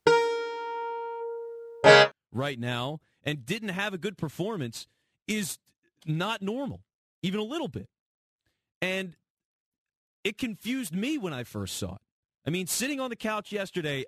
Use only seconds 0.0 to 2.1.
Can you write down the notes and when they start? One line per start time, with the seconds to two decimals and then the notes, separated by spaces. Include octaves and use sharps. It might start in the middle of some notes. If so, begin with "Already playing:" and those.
0.07 A#4
1.84 C#3 G#3 A#3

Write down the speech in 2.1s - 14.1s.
right now and didn't have a good performance is not normal, even a little bit. And it confused me when I first saw it. I mean, sitting on the couch yesterday,